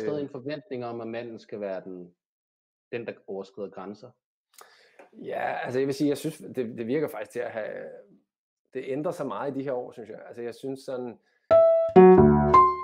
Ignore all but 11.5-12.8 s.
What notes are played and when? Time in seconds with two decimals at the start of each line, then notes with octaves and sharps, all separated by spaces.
11.51 E5
11.96 F#3
12.17 D2
12.54 C6